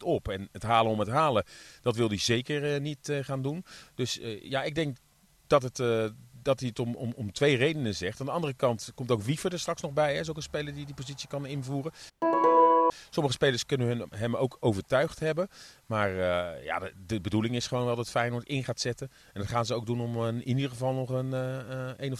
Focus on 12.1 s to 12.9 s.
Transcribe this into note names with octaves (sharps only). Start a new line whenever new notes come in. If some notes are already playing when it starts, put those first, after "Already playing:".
E4
C#5
B4